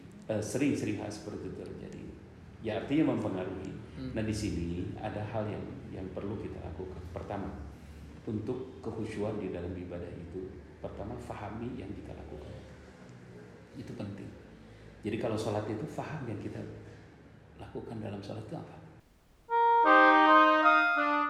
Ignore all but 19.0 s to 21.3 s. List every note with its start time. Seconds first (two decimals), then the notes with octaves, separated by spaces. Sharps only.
19.50 A#4
19.86 D#4 G4 C5
20.27 C5 D#5
20.64 F5 D#6
20.96 D4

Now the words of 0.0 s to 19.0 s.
eh, sering-sering hal seperti itu terjadi. Ya artinya mempengaruhi. Hmm. nah di sini ada hal yang yang perlu kita lakukan. Pertama untuk kehusuan di dalam ibadah itu pertama fahami yang kita lakukan. Itu penting. Jadi kalau sholat itu faham yang kita lakukan dalam sholat itu apa?